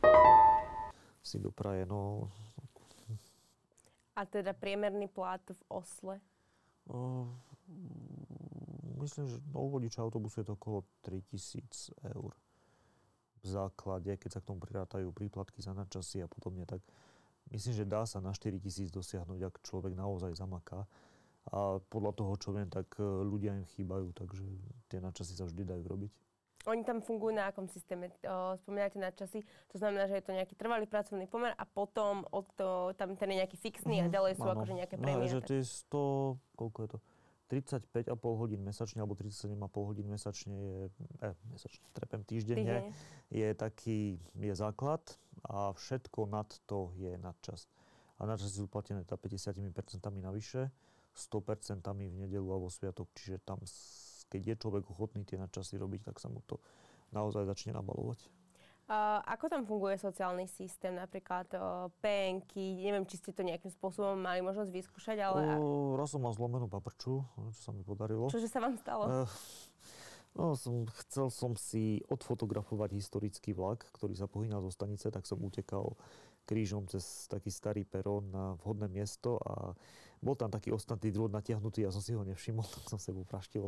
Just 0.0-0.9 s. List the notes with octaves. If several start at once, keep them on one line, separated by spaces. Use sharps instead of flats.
D#5
B5
A5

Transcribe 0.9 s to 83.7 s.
si dopraje, no... A teda priemerný plat v Osle? O, myslím, že u vodiča autobusu je to okolo 3000 eur v základe, keď sa k tomu prirátajú príplatky za nadčasy a podobne, tak myslím, že dá sa na 4000 dosiahnuť, ak človek naozaj zamaká. A podľa toho, čo viem, tak ľudia im chýbajú, takže tie nadčasy sa vždy dajú robiť. Oni tam fungujú na akom systéme? Spomínate na časy, to znamená, že je to nejaký trvalý pracovný pomer a potom od to, tam ten je nejaký fixný a mhm. ďalej sú akože nejaké prémie. No, že to je 100, koľko je to? 35,5 hodín mesačne alebo 37,5 hodín mesačne je, eh, mesačne, trepem týždenne, Týždeň. je taký, je základ a všetko nad to je nadčas. A nadčas sú platené 50% navyše, 100% v nedelu a vo sviatok, čiže tam keď je človek ochotný tie nadčasy robiť, tak sa mu to naozaj začne nabalovať. Uh, ako tam funguje sociálny systém, napríklad uh, penky, neviem, či ste to nejakým spôsobom mali možnosť vyskúšať, ale... Uh, raz som mal zlomenú paprču, čo sa mi podarilo. Čože sa vám stalo? Uh, no, som, chcel som si odfotografovať historický vlak, ktorý sa pohynal zo stanice, tak som utekal krížom cez taký starý perón na vhodné miesto a bol tam taký ostatný drôt natiahnutý, ja som si ho nevšimol, tak som sebou praštil